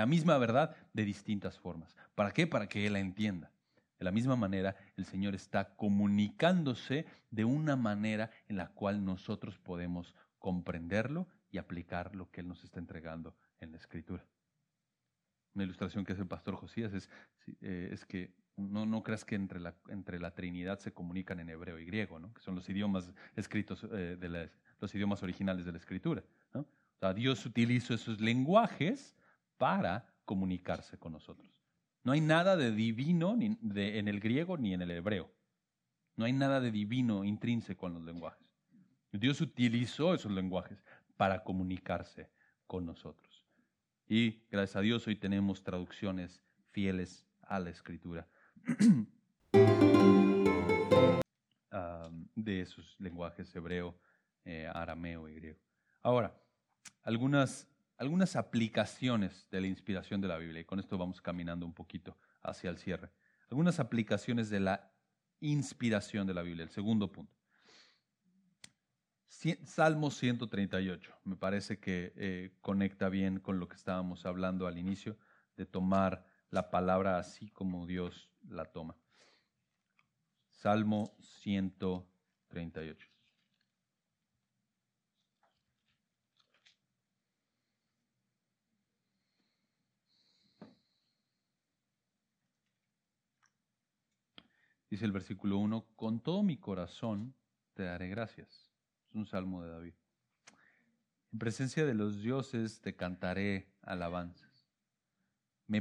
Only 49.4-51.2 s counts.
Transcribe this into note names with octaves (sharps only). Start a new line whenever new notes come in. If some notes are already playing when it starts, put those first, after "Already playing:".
A2 G4
F4
D4
F4
G3
F2 A4
A4
C3 F3 C5